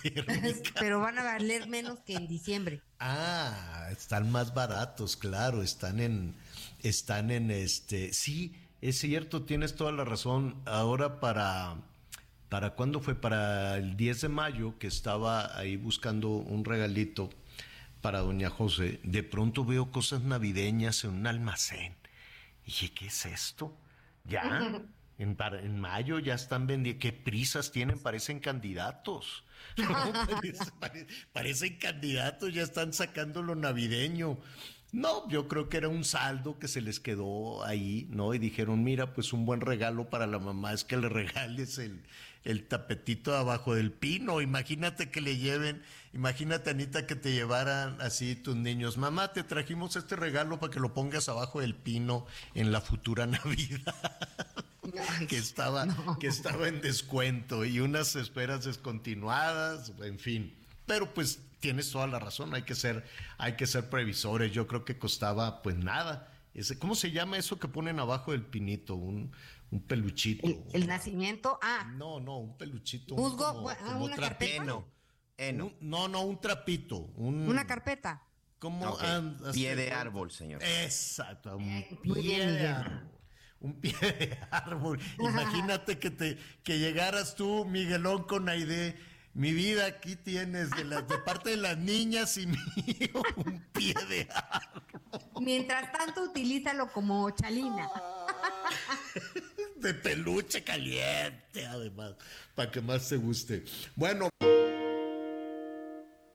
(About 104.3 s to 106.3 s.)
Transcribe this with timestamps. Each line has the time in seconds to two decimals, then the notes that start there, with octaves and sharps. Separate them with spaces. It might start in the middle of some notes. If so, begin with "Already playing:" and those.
104.41 D#4 F4 A#4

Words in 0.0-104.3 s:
térmica. Pero van a valer menos que en diciembre. Ah, están más baratos, claro, están en, están en este, sí, es cierto, tienes toda la razón. Ahora para, para cuándo fue, para el 10 de mayo, que estaba ahí buscando un regalito para doña José, de pronto veo cosas navideñas en un almacén. Y dije, ¿qué es esto? Ya, en, en mayo ya están vendiendo, qué prisas tienen, parecen candidatos. parecen candidatos, ya están sacando lo navideño. No, yo creo que era un saldo que se les quedó ahí, ¿no? Y dijeron, mira, pues un buen regalo para la mamá es que le regales el, el tapetito abajo del pino. Imagínate que le lleven, imagínate Anita que te llevaran así tus niños, mamá, te trajimos este regalo para que lo pongas abajo del pino en la futura Navidad. que estaba, que estaba en descuento y unas esperas descontinuadas, en fin. Pero pues tienes toda la razón, hay que ser, hay que ser previsores. Yo creo que costaba pues nada. Ese, ¿Cómo se llama eso que ponen abajo del pinito? Un, un peluchito. El, nacimiento, ah. No, no, un peluchito. Musgo, ah, una carpeta. no, no, un trapito. una carpeta. ¿Cómo Pie de árbol, señor. Exacto, un eh, pie de árbol. Un pie de árbol. Imagínate que te que llegaras tú, Miguelón, con Aide mi vida aquí tienes de, las, de parte de las niñas y mío un pie de árbol. Mientras tanto, utilízalo como chalina. De peluche caliente, además, para que más te guste. Bueno,